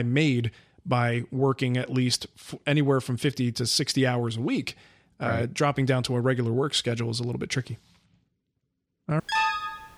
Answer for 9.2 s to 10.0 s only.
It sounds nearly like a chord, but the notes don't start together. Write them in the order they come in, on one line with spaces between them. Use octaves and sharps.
G#6 A5 D#6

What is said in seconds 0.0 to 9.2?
made by working at least f- anywhere from fifty to sixty hours a week uh, dropping down to a regular work schedule is a little bit tricky. All